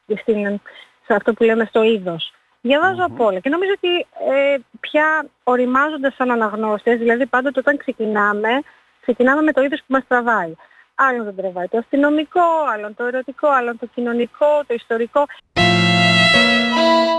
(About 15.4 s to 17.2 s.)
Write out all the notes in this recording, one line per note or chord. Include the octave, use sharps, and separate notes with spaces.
A2 F3 F4 E5 F5
A#3 B4 C#5
E4 B5